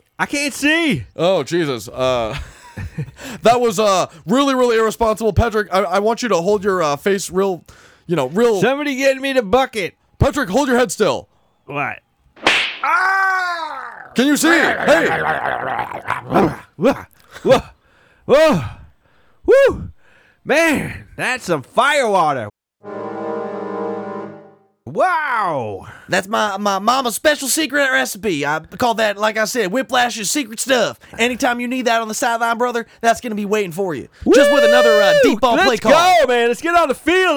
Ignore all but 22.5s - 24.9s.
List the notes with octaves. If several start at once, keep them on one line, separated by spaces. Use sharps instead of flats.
A2 D#3 G3 G#3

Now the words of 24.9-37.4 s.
Wow. That's my, my mama's special secret recipe. I call that, like I said, Whiplash's secret stuff. Anytime you need that on the sideline, brother, that's going to be waiting for you. Just with another uh, deep ball Let's play call. go, man. Let's get on the field.